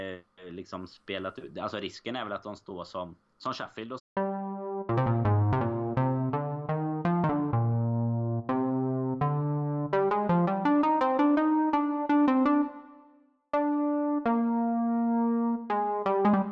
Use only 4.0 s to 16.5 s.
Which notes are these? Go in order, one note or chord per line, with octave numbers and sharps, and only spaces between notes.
G3
A#2
C3
A#2
G#2
C3
A#2
C3
D3
D#3
F3
D#3
D3
A#2
C3
D3
G3
G#3
F3
G3
D4
D#4
C4
D4
D#4
D4
D4
C4
D4
D4
A#3
G#3
G3
G#3
G3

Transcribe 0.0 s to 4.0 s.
eh, liksom spelat ut Alltså risken är väl att de står som Som Sheffield och